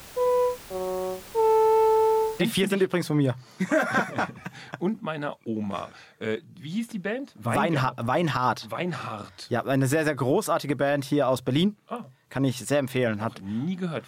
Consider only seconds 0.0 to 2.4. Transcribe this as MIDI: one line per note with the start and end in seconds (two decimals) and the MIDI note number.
0.17 0.50 71
0.71 1.15 54
1.36 2.32 69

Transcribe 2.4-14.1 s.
Die vier sind übrigens von mir. und meiner Oma. Äh, wie hieß die Band? Weinha Weinhardt. Weinhardt. Ja, eine sehr, sehr großartige Band hier aus Berlin. Ah. Kann ich sehr empfehlen. Hat nie gehört.